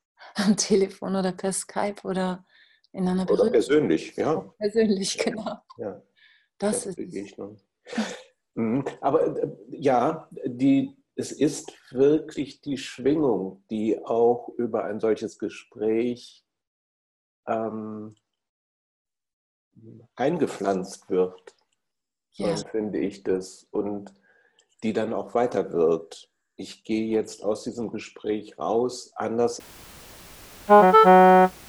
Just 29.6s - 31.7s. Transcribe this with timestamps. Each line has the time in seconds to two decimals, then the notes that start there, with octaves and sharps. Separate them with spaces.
30.69 G#3
30.81 F#3
30.93 A4
31.05 F#3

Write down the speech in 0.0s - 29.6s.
am Telefon oder per Skype oder in einer Oder persönlich, ja. Persönlich, genau. Ja. Das, das ist Begegnung. Mhm. Aber äh, ja, die, es ist wirklich die Schwingung, die auch über ein solches Gespräch ähm, eingepflanzt wird, ja. so finde ich das, und die dann auch weiter wird. Ich gehe jetzt aus diesem Gespräch raus, anders